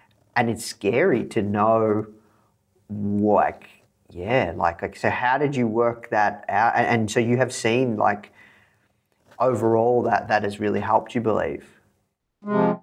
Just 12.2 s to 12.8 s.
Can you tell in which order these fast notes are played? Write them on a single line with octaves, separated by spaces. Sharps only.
G#3 C3 F3